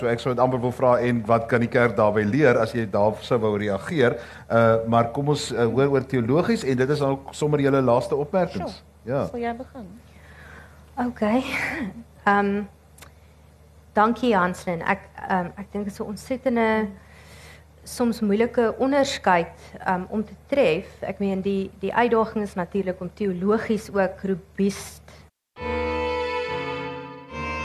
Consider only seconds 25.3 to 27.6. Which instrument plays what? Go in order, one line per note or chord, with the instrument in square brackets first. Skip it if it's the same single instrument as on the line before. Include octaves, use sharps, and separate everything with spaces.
[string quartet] D#2 D#3 A4 B4
F2 C#3 F3
D#2 D3 A#4 C5